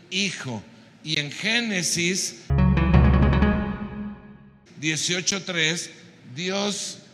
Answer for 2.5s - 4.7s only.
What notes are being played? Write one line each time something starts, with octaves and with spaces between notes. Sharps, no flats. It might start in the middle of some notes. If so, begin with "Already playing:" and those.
Already playing: C#2 C#3
F#3
E3
C#2 B2 F#3
G#3
F#3
G#3
F#3
G#3